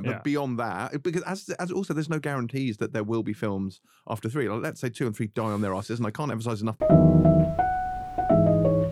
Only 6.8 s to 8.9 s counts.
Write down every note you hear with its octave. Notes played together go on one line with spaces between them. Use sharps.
D#5
E2 D#3 F#3 E5
E5
F#5
F#5
G#2 E3 G#3 E5
D#5
C#5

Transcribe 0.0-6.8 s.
But Yeah. beyond that, because as as also, there's no guarantees that there will be films after three. Like, let's say two and three die on their asses, and I can't emphasize enough